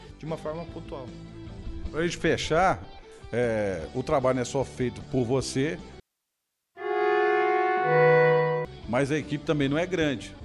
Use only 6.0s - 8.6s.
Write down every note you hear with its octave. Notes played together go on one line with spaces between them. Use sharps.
F4 F#4 G#4
D#3 B4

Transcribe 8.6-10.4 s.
mas a equipe também não é grande.